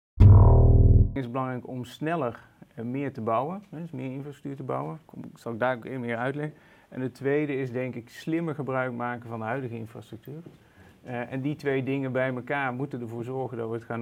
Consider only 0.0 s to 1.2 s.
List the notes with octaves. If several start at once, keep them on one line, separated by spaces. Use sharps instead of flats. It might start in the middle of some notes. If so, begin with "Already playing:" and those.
D#1 G2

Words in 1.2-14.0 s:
is belangrijk om sneller meer te bouwen. Dus meer infrastructuur te bouwen. Kom, zal ik daar ook meer uitleggen. En het tweede is denk ik slimmer gebruik maken van de huidige infrastructuur. Uh, en die twee dingen bij elkaar moeten ervoor zorgen dat we het gaan